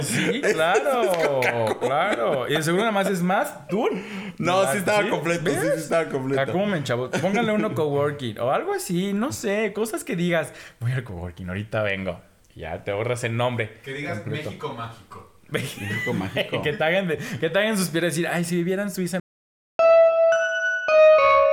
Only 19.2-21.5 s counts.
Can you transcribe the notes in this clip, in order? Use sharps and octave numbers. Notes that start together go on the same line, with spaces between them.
E5
F#6
D#5
C#5